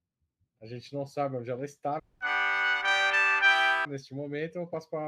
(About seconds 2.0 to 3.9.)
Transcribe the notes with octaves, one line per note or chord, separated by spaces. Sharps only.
B3 D4 G4 F#5
G3 B3 D4 G4 G5
A5
B3 E4 G4 G5